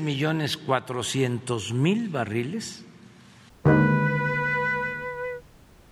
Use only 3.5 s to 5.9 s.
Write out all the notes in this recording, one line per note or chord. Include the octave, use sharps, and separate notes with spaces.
D#2 G#2 D3 B4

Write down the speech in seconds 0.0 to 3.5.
millones cuatrocientos mil barriles